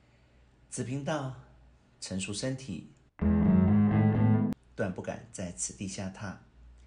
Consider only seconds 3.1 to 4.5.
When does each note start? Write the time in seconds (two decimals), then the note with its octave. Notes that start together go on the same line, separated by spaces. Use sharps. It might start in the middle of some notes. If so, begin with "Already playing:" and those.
3.21 E2 G#3
3.45 F#2 D#3
3.68 G#2 G#3
3.91 A2 D#3
4.15 A2 B3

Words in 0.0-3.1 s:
子平道：“成熟身体，